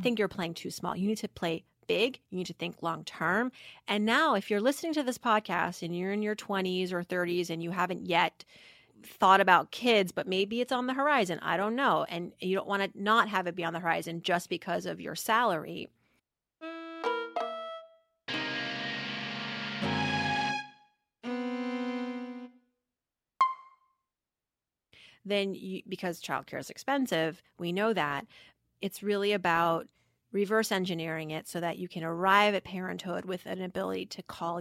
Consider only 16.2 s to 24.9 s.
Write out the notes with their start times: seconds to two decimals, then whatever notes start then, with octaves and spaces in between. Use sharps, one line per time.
16.62 E4
17.04 A#3 E4 A#4 B4
17.36 A#3 E5 F5
18.29 C#2 C3 A#3 D#4
19.82 F#2 D3 F#3 G#3 C4 A#4 G#5
21.24 B3 C4
23.41 C6